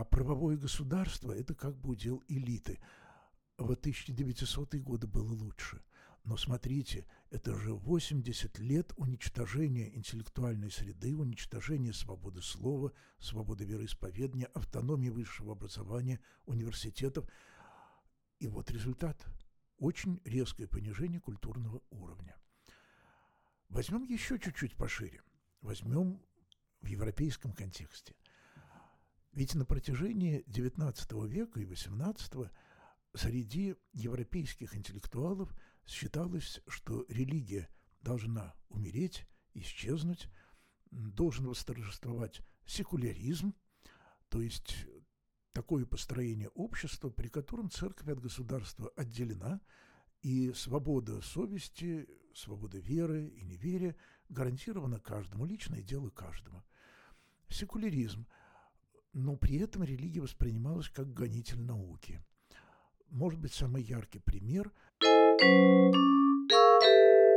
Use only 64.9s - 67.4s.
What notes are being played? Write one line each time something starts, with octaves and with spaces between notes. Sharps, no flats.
E4 A4 C5 D#5 G#5
F#3 C#4 B4 C5
C#4 D6
G#4 A#4 F5 C#6 E6
G4 A4 B4 E5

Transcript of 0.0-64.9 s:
правовое государство– это как бы удел элиты. В 1900-е годы было лучше. Но смотрите, это же 80 лет уничтожения интеллектуальной среды, уничтожения свободы слова, свободы вероисповедания, автономии высшего образования, университетов. И вот результат– очень резкое понижение культурного уровня. Возьмем еще чуть-чуть пошире. Возьмем в европейском контексте. Ведь на протяжении XIX века и XVIII среди европейских интеллектуалов считалось, что религия должна умереть, исчезнуть, должен восторжествовать секуляризм, то есть такое построение общества, при котором церковь от государства отделена, и свобода совести, свобода веры и неверия гарантирована каждому, личное дело каждого. Секуляризм, но при этом религия воспринималась как гонитель науки. Может быть, самый яркий пример–